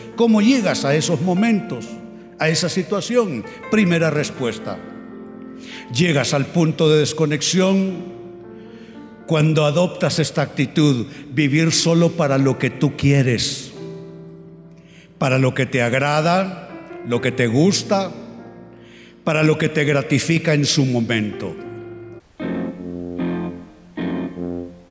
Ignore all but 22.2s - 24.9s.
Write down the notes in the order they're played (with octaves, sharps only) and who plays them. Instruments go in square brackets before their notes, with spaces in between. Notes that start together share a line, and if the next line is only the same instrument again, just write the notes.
[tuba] F#2 [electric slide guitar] F3 A3 C4 D#4
[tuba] F2
[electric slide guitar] F3 A3 C4 D#4
[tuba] F#2 [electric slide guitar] F3 A3 C4 D#4
[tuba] F2